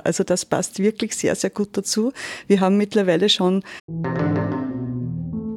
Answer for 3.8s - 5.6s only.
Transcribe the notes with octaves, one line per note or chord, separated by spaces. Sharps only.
E3
C3 E3
C3
G#2 D3
C3 D4
C3 C4
B2
B2
E2
C4
A3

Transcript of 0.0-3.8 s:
Also das passt wirklich sehr, sehr gut dazu. Wir haben mittlerweile schon